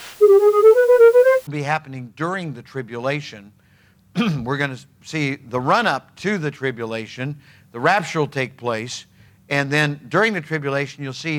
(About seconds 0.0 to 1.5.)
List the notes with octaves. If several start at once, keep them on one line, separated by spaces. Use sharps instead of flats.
G#4
G4
G#4
G#4
A4
B4
B4
A#4
B4
C5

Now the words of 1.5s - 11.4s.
be happening during the tribulation. We're going to see the run up to the tribulation. The rapture will take place. And then during the tribulation, you'll see